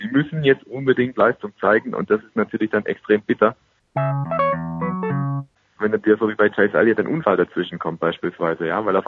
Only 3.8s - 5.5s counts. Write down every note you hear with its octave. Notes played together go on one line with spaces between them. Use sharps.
C#3 E5
E2
E5
C#5
E2
F#3 B4
A4
C#3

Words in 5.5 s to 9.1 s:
wenn dir so wie bei Chase Elliott ein Unfall dazwischen kommt beispielsweise, ja, weil auf